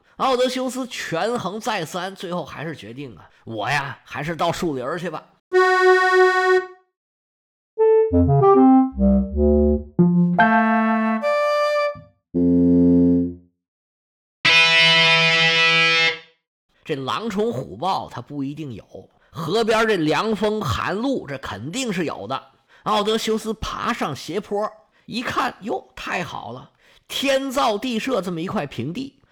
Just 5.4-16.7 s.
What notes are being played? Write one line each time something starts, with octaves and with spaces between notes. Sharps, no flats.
F#4
A4
F2
C#3
G4
C4
C2
D2
F3
A3 F5 A5 G6
D5
F2
E4 B4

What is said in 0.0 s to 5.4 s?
奥德修斯权衡再三，最后还是决定啊，我呀还是到树林去吧。